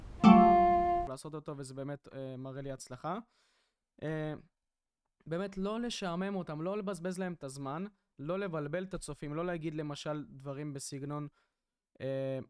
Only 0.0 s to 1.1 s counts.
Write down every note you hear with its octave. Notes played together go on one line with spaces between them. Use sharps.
F#3 G3 A3 F4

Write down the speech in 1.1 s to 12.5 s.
לעשות אותו, וזה באמת אה, מראה לי הצלחה. אה, באמת לא לשעמם אותם, לא לבזבז להם את הזמן, לא לבלבל את הצופים, לא להגיד למשל דברים בסגנון Uh,